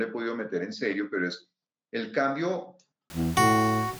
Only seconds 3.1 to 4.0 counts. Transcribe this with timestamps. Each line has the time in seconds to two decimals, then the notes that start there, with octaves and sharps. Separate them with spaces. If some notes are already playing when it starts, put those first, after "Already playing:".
3.14 E2
3.37 A2 F#4